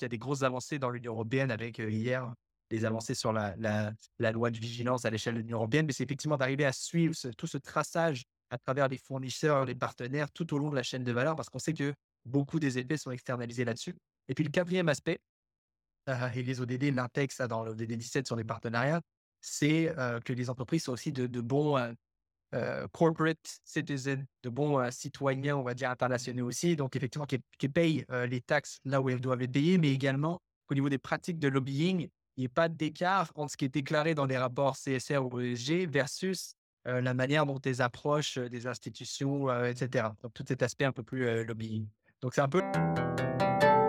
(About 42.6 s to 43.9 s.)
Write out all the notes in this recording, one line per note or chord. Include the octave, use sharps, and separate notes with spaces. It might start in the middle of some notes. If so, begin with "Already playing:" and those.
Already playing: G3 C4
E2
B2
C3
G3
G3 A4 A5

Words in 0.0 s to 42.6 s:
qu'il y a des grosses avancées dans l'Union européenne avec hier des avancées sur la, loi de vigilance à l'échelle de l'Union européenne, mais c'est effectivement d'arriver à suivre tout ce traçage à travers les fournisseurs, les partenaires, tout au long de la chaîne de valeur, parce qu'on sait que beaucoup des effets sont externalisés là-dessus. Et puis le quatrième aspect, euh, et les ODD l'intègrent ça dans l'ODD 17 sur les partenariats, c'est euh, que les entreprises sont aussi de, bons euh, corporate citizens, de bons citoyens, on va dire internationaux aussi, donc effectivement qui, qui payent les taxes là où elles doivent les payer, mais également au niveau des pratiques de lobbying, n'y a pas d'écart entre ce qui est déclaré dans les rapports CSR ou ESG versus euh, la manière dont elles approchent euh, des institutions, euh, etc. Donc, tout cet aspect un peu plus lobbying. Donc, c'est un peu